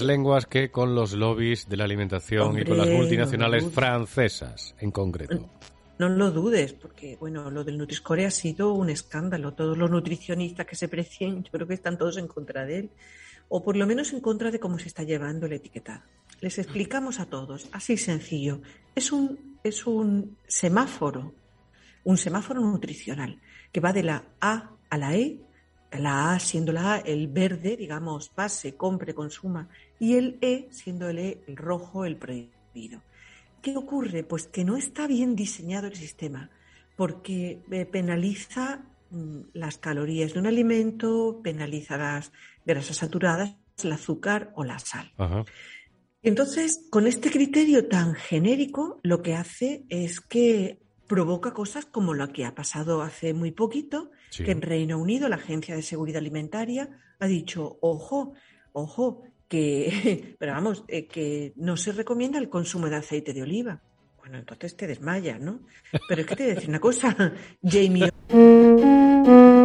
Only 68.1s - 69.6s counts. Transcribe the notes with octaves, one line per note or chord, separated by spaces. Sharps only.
A#3
C#4
B3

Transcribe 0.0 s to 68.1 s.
lenguas que con los lobbies de la alimentación y con las multinacionales francesas en concreto. No lo dudes, porque bueno, lo del Nutriscore ha sido un escándalo. Todos los nutricionistas que se precien, yo creo que están todos en contra de él, o por lo menos en contra de cómo se está llevando el etiquetado. Les explicamos a todos, así sencillo. Es un, es un semáforo, un semáforo nutricional, que va de la A a la E, la A siendo la A el verde, digamos, base, compre, consuma, y el E siendo el E el rojo, el prohibido. ¿Qué ocurre? Pues que no está bien diseñado el sistema, porque eh, penaliza mm, las calorías de un alimento, penaliza las grasas saturadas, el azúcar o la sal. Entonces, con este criterio tan genérico, lo que hace es que provoca cosas como lo que ha pasado hace muy poquito, que en Reino Unido la Agencia de Seguridad Alimentaria ha dicho, ojo, ojo, que, pero vamos, eh, que no se recomienda el consumo de aceite de oliva. Bueno, entonces te desmayas, ¿no? Pero es que te voy a decir una cosa, Jamie